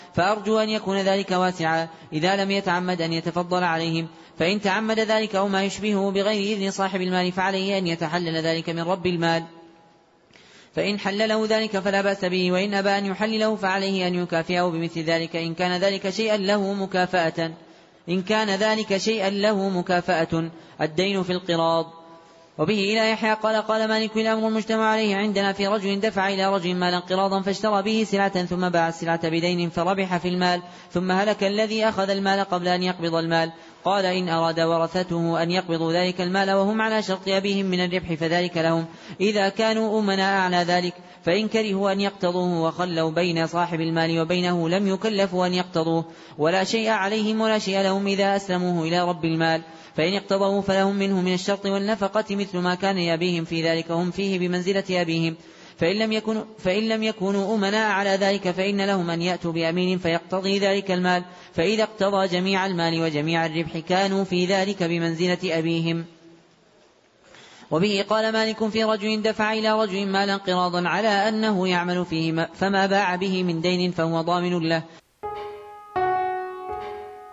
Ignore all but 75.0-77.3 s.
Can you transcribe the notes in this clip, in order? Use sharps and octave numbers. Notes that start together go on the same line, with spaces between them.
G#4
F#4
G#4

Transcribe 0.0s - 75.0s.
فأرجو أن يكون ذلك واسعا إذا لم يتعمد أن يتفضل عليهم فإن تعمد ذلك أو ما يشبهه بغير إذن صاحب المال فعليه أن يتحلل ذلك من رب المال فإن حلله ذلك فلا بأس به وإن أبى أن يحلله فعليه أن يكافئه بمثل ذلك. إن كان ذلك شيئا له مكافأة. إن كان ذلك شيئا له مكافأة. الدين في القراض. وبه إلى يحيى قال قال مالك الأمر المجتمع عليه عندنا في رجل دفع إلى رجل مالا قراضا فاشترى به سلعة ثم باع السلعة بدين فربح في المال ثم هلك الذي أخذ المال قبل أن يقبض المال. قال إن أراد ورثته أن يقبضوا ذلك المال وهم على شرط أبيهم من الربح فذلك لهم. إذا كانوا أمناء على ذلك فإن كرهوا أن يقتضوه وخلوا بين صاحب المال وبينه لم يكلفوا أن يقتضوه ولا شيء عليهم ولا شيء لهم إذا أسلموه إلى رب المال. فإن اقتضوا فلهم منه من الشرط والنفقة مثل ما كان يبيهم في ذلك هم فيه بمنزلة أبيهم. فإن لم يكونوا فإن لم يكونوا أمناء على ذلك فإن لهم أن يأتوا بأمين فيقتضي ذلك المال. فإذا اقتضى جميع المال وجميع الربح كانوا في ذلك بمنزلة أبيهم. وبه قال مالك في رجل دفع إلى رجل مالا قراضا على أنه يعمل فيه فما باع به من دين فهو ضامن له.